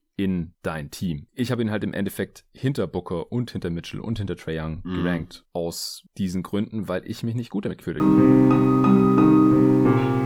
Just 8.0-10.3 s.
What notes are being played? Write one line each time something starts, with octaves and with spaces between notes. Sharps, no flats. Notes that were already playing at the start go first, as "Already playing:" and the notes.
Already playing: C3 D#3 G3 D#6
C3
C3 D#6
G3 D#6
D#3 D#6
C3
A#2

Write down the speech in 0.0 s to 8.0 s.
in dein Team. Ich habe ihn halt im Endeffekt hinter Booker und hinter Mitchell und hinter Trae Young mm. gerankt aus diesen Gründen, weil ich mich nicht gut damit gefühlt habe.